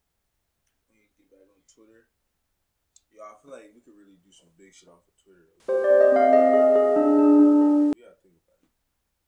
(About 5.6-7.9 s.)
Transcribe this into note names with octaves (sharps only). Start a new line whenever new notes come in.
G4 C5
D5
C4
D#5
C4 F5
G#4 D#5
G#4
G#4
D4
D4
D4
G#4